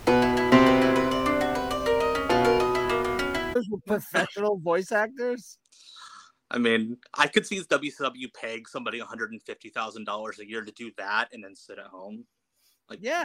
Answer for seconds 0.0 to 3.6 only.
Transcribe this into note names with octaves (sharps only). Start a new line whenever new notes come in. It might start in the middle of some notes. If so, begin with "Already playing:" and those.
B2 B3 B4
E4
E4
C3 C4 G4
B4
E4
B4
D5
D4
F#4
B4
D5
A#4
D#5
C#4
B2 B3 F4
A#4
D#5
E4
A#3
A#3
C#4
E4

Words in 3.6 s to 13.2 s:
those were professional voice actors? I mean, I could see WCW paying somebody one hundred and fifty thousand dollars a year to do that and then sit at home. Like, Yeah.